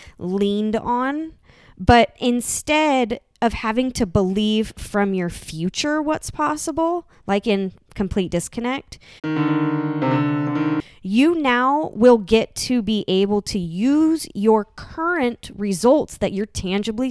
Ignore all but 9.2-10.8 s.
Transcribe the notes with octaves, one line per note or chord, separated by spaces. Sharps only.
D#3
D3
D#3
C3
D3
D3
D#3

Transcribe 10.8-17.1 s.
you now will get to be able to use your current results that you're tangibly